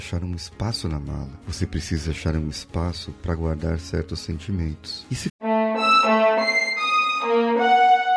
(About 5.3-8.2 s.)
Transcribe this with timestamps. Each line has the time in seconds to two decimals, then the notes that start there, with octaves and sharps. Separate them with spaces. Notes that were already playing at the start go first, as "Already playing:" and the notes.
5.43 A3
5.78 E6
6.07 A3
6.40 C7
6.81 D#6
7.25 A#3
7.59 F#5